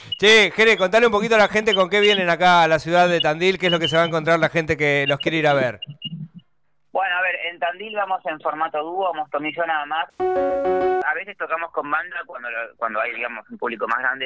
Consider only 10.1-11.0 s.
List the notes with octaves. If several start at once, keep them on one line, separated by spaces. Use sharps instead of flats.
F#4
C#4
C#4
F#4
F#4